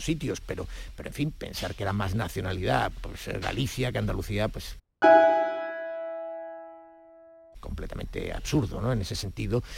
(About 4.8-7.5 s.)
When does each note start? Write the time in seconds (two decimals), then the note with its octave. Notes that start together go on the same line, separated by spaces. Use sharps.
5.02 E4 G#5 F#6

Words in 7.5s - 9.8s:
completamente absurdo, ¿no? En ese sentido